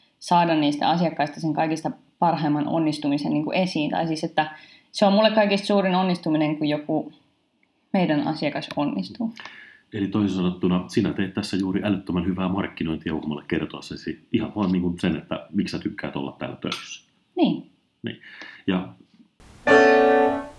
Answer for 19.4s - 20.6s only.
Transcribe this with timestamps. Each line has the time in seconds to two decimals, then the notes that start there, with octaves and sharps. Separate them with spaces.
19.67 A3 B3 C#4 A4 C#5 D5 A6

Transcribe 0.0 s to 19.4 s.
saada niistä asiakkaista sen kaikista parhaimman onnistumisen niin kuin esiin. Tai siis, että se on mulle kaikista suurin onnistuminen, kun joku meidän asiakas onnistuu. Eli toisin sanottuna, sinä teet tässä juuri älyttömän hyvää markkinointia uhmalle kertoessasi ihan vaan niin sen, että miksi sä tykkäät olla täällä töissä. Niin. Ja